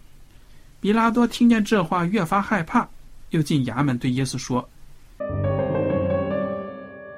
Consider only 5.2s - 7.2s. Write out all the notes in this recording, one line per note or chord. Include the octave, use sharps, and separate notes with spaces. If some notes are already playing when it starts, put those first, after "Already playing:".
Already playing: D5 D#5
G1
C#5
G3
C5
D#3
C5
F#2 C#5
G3 C#5
G3 D5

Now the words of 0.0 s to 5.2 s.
比拉多听见这话，越发害怕，又进衙门对耶稣说